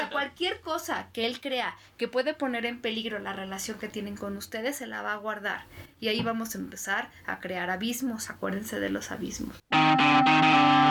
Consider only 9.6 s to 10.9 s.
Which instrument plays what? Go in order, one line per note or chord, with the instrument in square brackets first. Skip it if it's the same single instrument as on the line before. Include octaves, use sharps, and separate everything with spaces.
[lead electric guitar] D#3 [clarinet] C4
[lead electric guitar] D3
[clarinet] C4
[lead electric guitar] D#3
D#3
[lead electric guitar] D3 [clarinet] C4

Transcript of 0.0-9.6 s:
sea, cualquier cosa que él crea que puede poner en peligro la relación que tienen con ustedes, se la va a guardar. Y ahí vamos a empezar a crear abismos, acuérdense de los abismos,